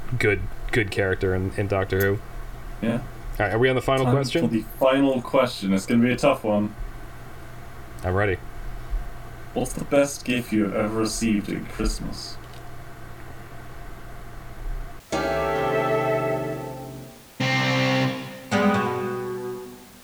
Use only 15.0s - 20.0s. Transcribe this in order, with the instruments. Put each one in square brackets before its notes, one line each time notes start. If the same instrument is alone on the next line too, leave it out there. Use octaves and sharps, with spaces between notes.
[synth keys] C2 E4 D6 [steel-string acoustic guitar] D#3 C#4 [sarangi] G4 [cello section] A4 E5
[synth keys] A#1 C3 G5
[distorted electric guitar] C2 C4
[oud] G3 G#3 B3
B2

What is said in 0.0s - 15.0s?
good good character in, in Doctor Who. Yeah. All right, are we on the final Time question? For the final question. It's going to be a tough one. I'm ready. What's the best gift you've ever received at Christmas?